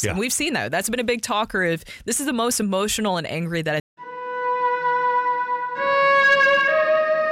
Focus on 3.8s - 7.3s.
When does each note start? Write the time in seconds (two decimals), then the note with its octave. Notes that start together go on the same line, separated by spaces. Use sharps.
4.03 B4
5.79 C#5
6.67 D#5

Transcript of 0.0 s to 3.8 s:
Yeah. And we've seen that. That's been a big talker of this is the most emotional and angry that I